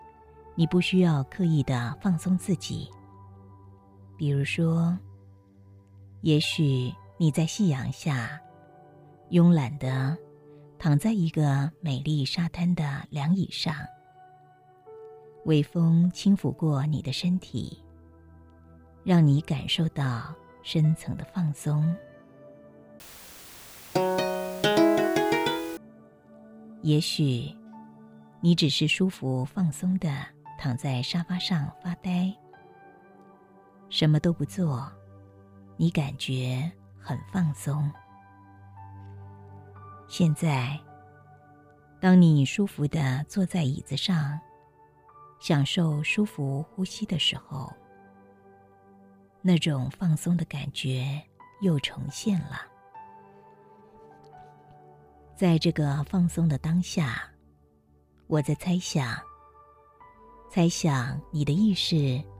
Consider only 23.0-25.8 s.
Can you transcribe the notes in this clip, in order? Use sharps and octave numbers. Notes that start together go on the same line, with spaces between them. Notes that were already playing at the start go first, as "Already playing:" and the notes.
F#3
D#5
G#3
E4
F#4
G#4
A#4
B4